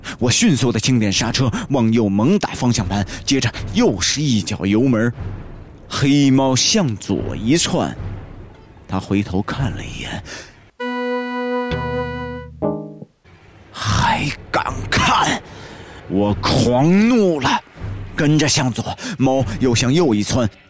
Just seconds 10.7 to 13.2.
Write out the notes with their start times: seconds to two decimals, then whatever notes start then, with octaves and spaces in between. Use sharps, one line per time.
10.80 B3 B4
11.71 D#2 B2
12.62 D#3 G#3 D4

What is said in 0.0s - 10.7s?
我迅速的轻点刹车，往右猛打方向盘，接着又是一脚油门。黑猫向左一窜，他回头看了一眼，